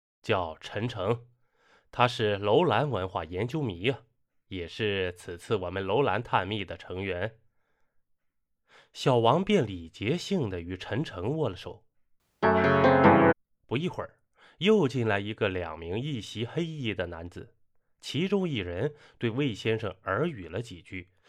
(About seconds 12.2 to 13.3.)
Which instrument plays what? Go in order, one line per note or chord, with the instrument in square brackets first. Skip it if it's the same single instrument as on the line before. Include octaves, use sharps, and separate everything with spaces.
[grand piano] F#2 [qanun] A3
[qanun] C#3
C4
[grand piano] G2 [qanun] E3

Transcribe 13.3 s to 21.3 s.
不一会儿，又进来一个两名一袭黑衣的男子，其中一人对魏先生耳语了几句。